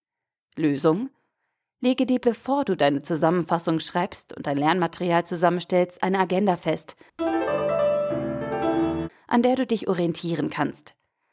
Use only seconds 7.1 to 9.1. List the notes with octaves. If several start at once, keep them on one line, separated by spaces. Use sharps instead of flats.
E4
G4
A4
C5
G2 D3 D5
D5
E5
D5
D2 C3 E3
A4
G4
E4
E2 D3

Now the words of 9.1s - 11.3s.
an der du dich orientieren kannst.